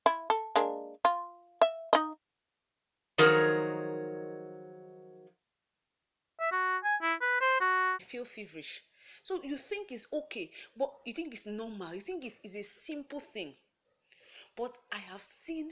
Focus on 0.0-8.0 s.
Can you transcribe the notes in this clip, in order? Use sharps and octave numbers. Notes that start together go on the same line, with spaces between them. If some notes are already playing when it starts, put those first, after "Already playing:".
E4
A4
G#3 A#3 D4
F4
E5
D#4 D#5
D#3 F3 F#3 D#4 G#4 A#4
E5
F#4
G#5
E4
B4
C5
F#4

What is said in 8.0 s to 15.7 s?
feel feverish. So you think it's okay but you think it's normal. You think it's, it's a simple thing. But i have seen